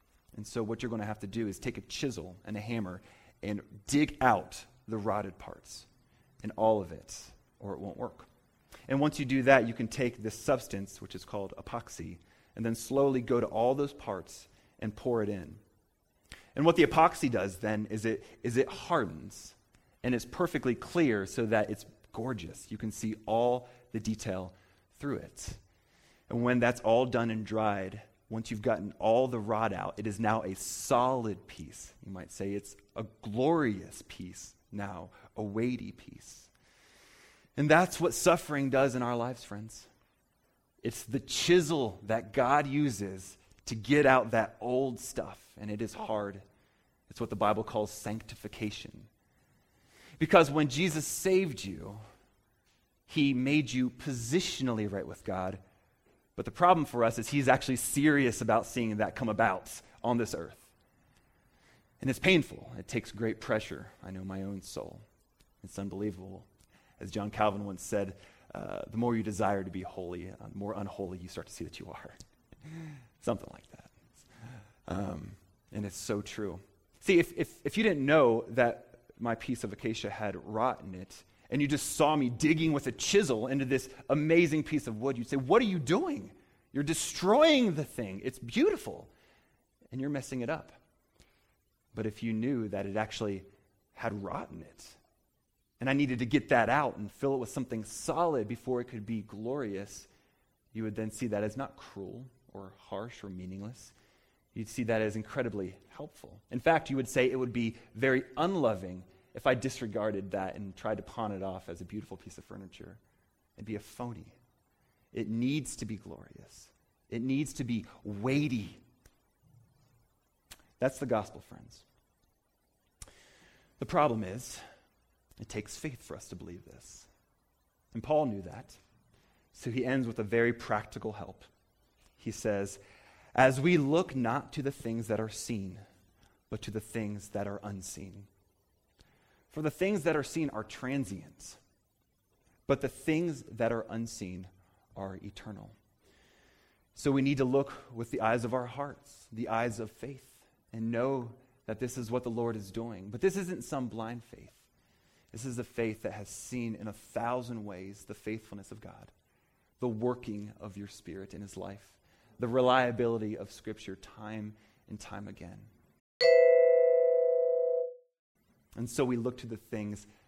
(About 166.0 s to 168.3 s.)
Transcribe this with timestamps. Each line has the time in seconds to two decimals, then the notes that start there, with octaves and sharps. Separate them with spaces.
166.21 B4 C5 E5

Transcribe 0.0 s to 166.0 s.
And so, what you're going to have to do is take a chisel and a hammer and dig out the rotted parts and all of it, or it won't work. And once you do that, you can take this substance, which is called epoxy, and then slowly go to all those parts and pour it in. And what the epoxy does then is it, is it hardens and it's perfectly clear so that it's gorgeous. You can see all the detail through it. And when that's all done and dried, once you've gotten all the rot out, it is now a solid piece. You might say it's a glorious piece now, a weighty piece. And that's what suffering does in our lives, friends. It's the chisel that God uses to get out that old stuff, and it is hard. It's what the Bible calls sanctification. Because when Jesus saved you, he made you positionally right with God but the problem for us is he's actually serious about seeing that come about on this earth. And it's painful. It takes great pressure. I know my own soul. It's unbelievable. As John Calvin once said, uh, the more you desire to be holy, uh, the more unholy you start to see that you are. Something like that. Um, and it's so true. See, if, if, if you didn't know that my piece of acacia had rot in it, and you just saw me digging with a chisel into this amazing piece of wood, you'd say, What are you doing? You're destroying the thing. It's beautiful. And you're messing it up. But if you knew that it actually had rot in it, and I needed to get that out and fill it with something solid before it could be glorious, you would then see that as not cruel or harsh or meaningless. You'd see that as incredibly helpful. In fact, you would say it would be very unloving if I disregarded that and tried to pawn it off as a beautiful piece of furniture. It'd be a phony. It needs to be glorious, it needs to be weighty. That's the gospel, friends. The problem is, it takes faith for us to believe this. And Paul knew that. So he ends with a very practical help. He says, As we look not to the things that are seen, but to the things that are unseen. For the things that are seen are transient, but the things that are unseen are eternal. So we need to look with the eyes of our hearts, the eyes of faith, and know that this is what the Lord is doing. But this isn't some blind faith. This is a faith that has seen in a thousand ways the faithfulness of God, the working of your Spirit in His life, the reliability of Scripture time and time again.